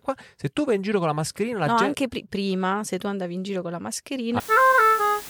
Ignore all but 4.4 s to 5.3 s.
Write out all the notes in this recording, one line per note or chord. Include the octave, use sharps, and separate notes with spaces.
A4
C5
C5
A4
G#4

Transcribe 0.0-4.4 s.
qua, se tu vai in giro con la mascherina, la no, gente... anche pr- prima, se tu andavi in giro con la mascherina...